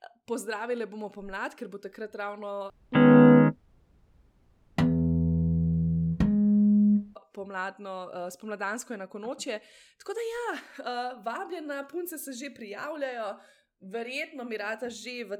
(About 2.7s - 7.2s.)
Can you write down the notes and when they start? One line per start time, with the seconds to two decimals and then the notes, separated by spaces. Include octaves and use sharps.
2.95 D#3 G#3 B3 C#4
4.78 E2
6.20 G#3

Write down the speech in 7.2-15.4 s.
pomladno, uh, spomladansko enako noče. Tako da, ja, uh, vabljena, punce se že prijavljajo, uh, verjetno mi rata že v